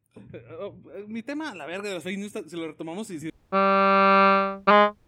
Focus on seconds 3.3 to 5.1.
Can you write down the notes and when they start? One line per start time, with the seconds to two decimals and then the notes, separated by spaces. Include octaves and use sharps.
3.54 G3
4.68 G3
4.71 G#3